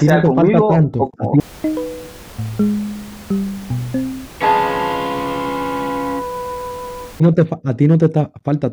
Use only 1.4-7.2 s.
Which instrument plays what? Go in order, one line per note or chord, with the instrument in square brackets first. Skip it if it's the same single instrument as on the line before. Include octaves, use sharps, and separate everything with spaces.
[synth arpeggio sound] D#4
B4
A2
G#3
G3
B2
C4
[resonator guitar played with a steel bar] F2 G#3 A5 [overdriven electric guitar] C#4 F4 [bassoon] B4